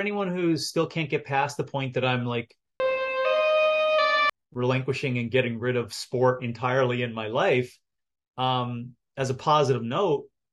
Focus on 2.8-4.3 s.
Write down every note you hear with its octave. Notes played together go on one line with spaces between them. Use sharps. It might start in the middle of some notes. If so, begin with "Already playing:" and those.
Already playing: C5
D#5
D5